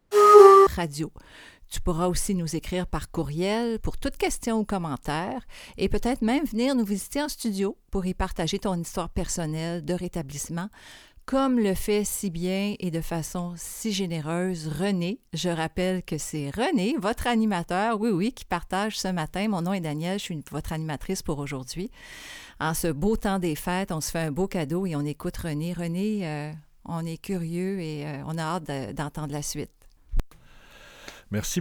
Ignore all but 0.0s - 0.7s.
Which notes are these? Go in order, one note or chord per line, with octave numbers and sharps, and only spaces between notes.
G#4
G4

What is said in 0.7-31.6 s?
radio. Tu pourras aussi nous écrire par courriel pour toute question ou commentaire et peut-être même venir nous visiter en studio pour y partager ton histoire personnelle de rétablissement, comme le fait si bien et de façon si généreuse René. Je rappelle que c'est René, votre animateur, oui, oui, qui partage ce matin. Mon nom est Daniel, je suis votre animatrice pour aujourd'hui. En ce beau temps des fêtes, on se fait un beau cadeau et on écoute René. René, euh, on est curieux et euh, on a hâte d'entendre la suite. Merci